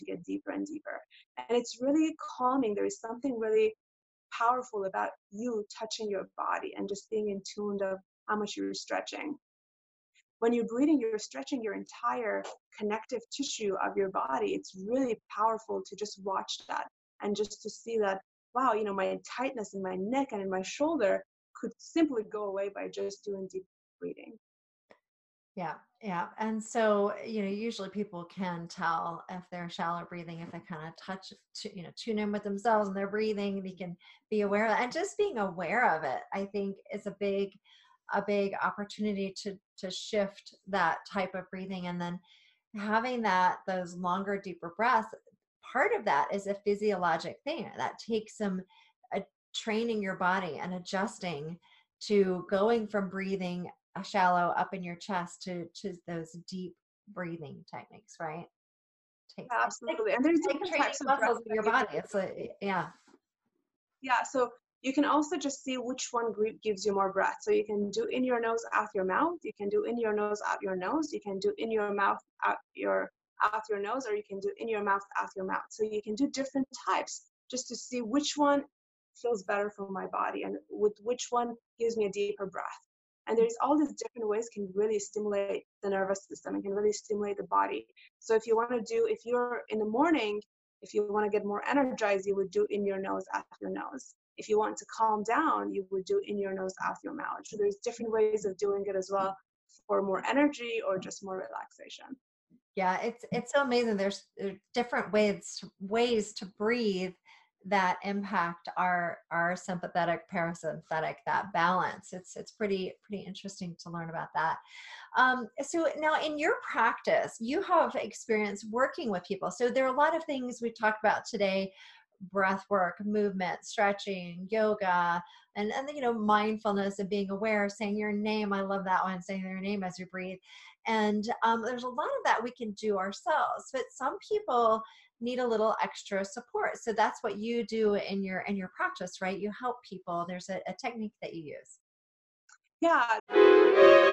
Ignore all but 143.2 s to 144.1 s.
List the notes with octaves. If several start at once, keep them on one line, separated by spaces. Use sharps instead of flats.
E4 F#4 G#4 A4 B4 C5
F4 G4 C5 C#5 D#5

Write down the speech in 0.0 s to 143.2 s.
get deeper and deeper. And it's really calming. There is something really powerful about you touching your body and just being in tune of how much you're stretching. When you're breathing you're stretching your entire connective tissue of your body. It's really powerful to just watch that and just to see that wow, you know, my tightness in my neck and in my shoulder could simply go away by just doing deep breathing. Yeah, yeah. And so, you know, usually people can tell if they're shallow breathing, if they kind of touch, to, you know, tune in with themselves and their breathing, they can be aware of it. And just being aware of it, I think is a big, a big opportunity to, to shift that type of breathing. And then having that, those longer, deeper breaths, part of that is a physiologic thing that takes some uh, training your body and adjusting to going from breathing a shallow up in your chest to to those deep breathing techniques right? Takes, absolutely and there's different types of muscles in your body it's a yeah. Yeah so you can also just see which one group gives you more breath. So you can do in your nose out your mouth you can do in your nose out your nose you can do in your mouth out your out your nose or you can do in your mouth out your mouth so you can do different types just to see which one feels better for my body and with which one gives me a deeper breath and there's all these different ways can really stimulate the nervous system and can really stimulate the body so if you want to do if you're in the morning If you want to get more energized, you would do in your nose, out your nose. If you want to calm down, you would do in your nose, out your mouth. So there's different ways of doing it as well for more energy or just more relaxation. Yeah, it's it's so amazing. There's, there's different ways ways to breathe that impact our our sympathetic parasympathetic that balance. It's it's pretty pretty interesting to learn about that. Um, so now in your practice you have experience working with people. So there are a lot of things we talked about today breath work movement stretching yoga and and you know mindfulness and being aware saying your name i love that one saying your name as you breathe. And um, there's a lot of that we can do ourselves but some people need a little extra support. So that's what you do in your in your practice right? You help people. There's a, a technique that you use. Yeah